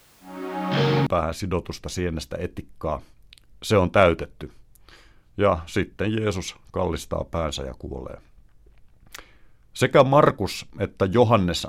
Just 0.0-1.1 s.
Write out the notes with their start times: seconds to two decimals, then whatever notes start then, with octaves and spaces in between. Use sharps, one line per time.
0.19 F#3 C#4 D#4
0.73 C#2 A#3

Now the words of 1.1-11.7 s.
päähän sidotusta sienestä etikkaa. Se on täytetty. Ja sitten Jeesus kallistaa päänsä ja kuolee. Sekä Markus että Johannes